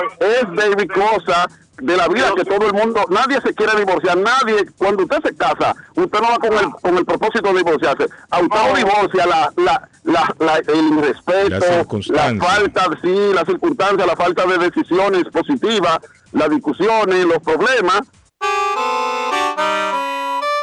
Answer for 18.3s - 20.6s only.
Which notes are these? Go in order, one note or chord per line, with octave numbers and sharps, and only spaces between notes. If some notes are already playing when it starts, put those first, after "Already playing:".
G4 G#4
B3 C4 A4
D4 F#4 G4
G3 D#4
C#4 B5
D5